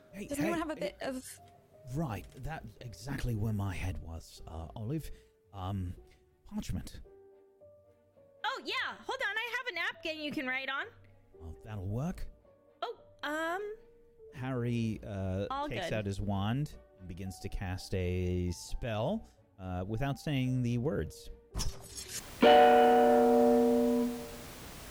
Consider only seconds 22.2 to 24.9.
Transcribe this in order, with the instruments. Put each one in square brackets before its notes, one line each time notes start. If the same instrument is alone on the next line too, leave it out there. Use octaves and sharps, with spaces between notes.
[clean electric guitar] B3 A#4 D5 D#5 F#5